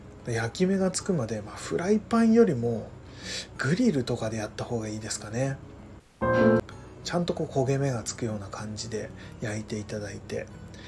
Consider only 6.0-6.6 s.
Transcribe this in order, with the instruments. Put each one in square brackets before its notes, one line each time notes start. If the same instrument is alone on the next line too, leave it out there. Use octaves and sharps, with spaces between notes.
[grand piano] A#1 C5
A#2 A3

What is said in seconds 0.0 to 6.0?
焼き目がつくまで、まあ、フライパンよりもグリルとかでやった方がいいですかね。